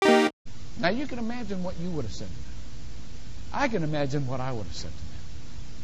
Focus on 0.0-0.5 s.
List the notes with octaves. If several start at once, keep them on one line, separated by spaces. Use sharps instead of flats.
A#3 D#4 G4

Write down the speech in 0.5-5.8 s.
Now you can imagine what you would have said to them. I can imagine what I would have said to them.